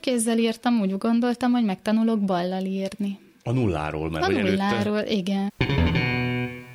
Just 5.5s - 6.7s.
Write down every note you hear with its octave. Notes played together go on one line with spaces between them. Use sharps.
B2
C#3
E2
D3
B2